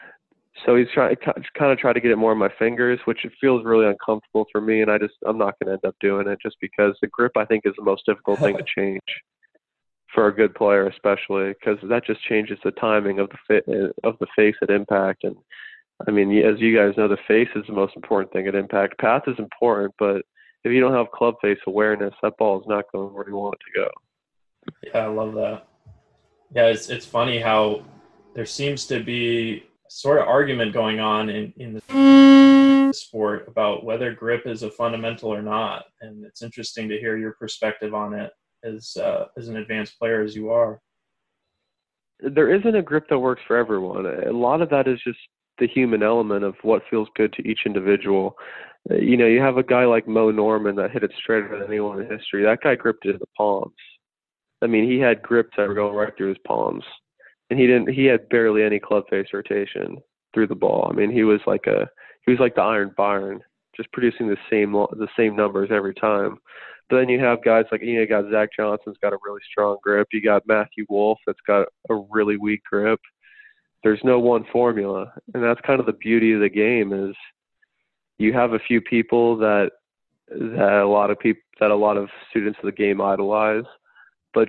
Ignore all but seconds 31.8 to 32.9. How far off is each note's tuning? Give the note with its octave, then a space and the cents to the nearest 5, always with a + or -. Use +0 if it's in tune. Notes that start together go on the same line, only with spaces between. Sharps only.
C#4 -30